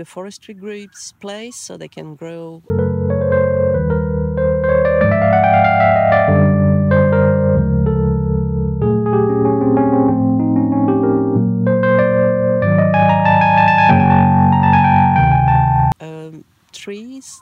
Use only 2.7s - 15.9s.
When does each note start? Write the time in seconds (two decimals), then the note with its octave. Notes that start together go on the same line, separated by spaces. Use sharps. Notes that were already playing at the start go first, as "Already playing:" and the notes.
Already playing: F#2 C#3 F#3 A3 A4 A#4
2.79 B4
3.10 C#5
3.21 C5
3.32 C5
3.74 D#2 D#3 G3 B4
3.90 A#4
4.38 C5
4.64 C5
4.69 C#5
4.85 D5
5.01 G#2 F3 G#3 D5
5.11 E5
5.22 F5
5.33 F#5
5.44 G5
5.53 F5
5.64 F5
5.80 E5
5.96 D#5
6.12 D5
6.28 F#2 D3 G3
6.91 C5
7.13 A#4
7.55 D2 C#3 F3 G#3
7.86 A4
8.81 A#2 F#3 A3 G#4
9.06 G#4
9.13 G4
9.29 C#4
9.45 C#4
9.61 C4
9.77 C#4
9.92 C4
10.08 A2 F3 A3 C4
10.40 D#4
10.56 C#4
10.72 C#4
10.88 G4
11.03 A#4
11.35 A#2 F#3 A#3
11.67 C5
11.83 C5
11.99 D5
12.62 G#2 D#3 F#3 D5
12.78 D#5
12.94 G#5
13.09 A#5
13.25 A5
13.41 G#5
13.57 A5
13.68 A5
13.78 G#5
13.89 F#2 C#3 F#3 A#3 G5
14.00 G#5
14.10 A5
14.52 A#5
14.63 A5
14.73 G#5
14.84 G5
15.16 D2 C3 D#3 G5
15.32 G#5
15.48 A5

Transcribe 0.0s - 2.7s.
forestry groups place so they can grow